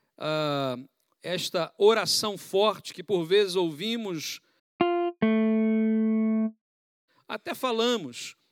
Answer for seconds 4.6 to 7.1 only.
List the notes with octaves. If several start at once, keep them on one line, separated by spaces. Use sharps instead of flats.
F4
A3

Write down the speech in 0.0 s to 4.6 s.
uh, esta oração forte que por vezes ouvimos,